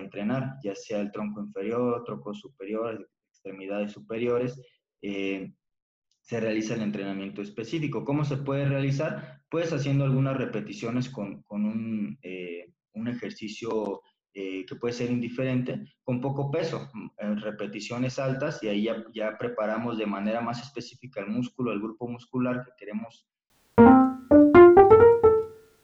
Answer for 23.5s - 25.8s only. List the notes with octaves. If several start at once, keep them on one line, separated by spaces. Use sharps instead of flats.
A#3
C4
D4
F4
G4
A4
A#4
A4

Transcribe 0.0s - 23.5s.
a entrenar, ya sea el tronco inferior, tronco superior, extremidades superiores. Eh, se realiza el entrenamiento específico. ¿Cómo se puede realizar? Pues haciendo algunas repeticiones con, con un, eh, un, ejercicio eh, que puede ser indiferente, con poco peso, repeticiones altas y ahí ya, ya, preparamos de manera más específica el músculo, el grupo muscular que queremos